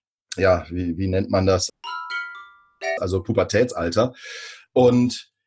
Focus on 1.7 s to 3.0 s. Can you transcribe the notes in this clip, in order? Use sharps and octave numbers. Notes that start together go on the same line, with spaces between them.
A#5 B5 E6 F6
F6 B6 C#7 F#7 G7
D6
G4 D5 E5 F#5 A#6 D7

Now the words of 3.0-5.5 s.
Also Pubertätsalter. Und